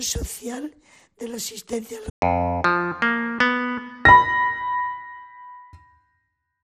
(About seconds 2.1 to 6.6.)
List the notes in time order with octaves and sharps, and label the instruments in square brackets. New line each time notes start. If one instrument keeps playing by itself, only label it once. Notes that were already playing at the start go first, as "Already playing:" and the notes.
[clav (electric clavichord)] F2
F3
A#3
B3
[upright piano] B5 A#6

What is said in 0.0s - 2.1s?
social de la asistencia a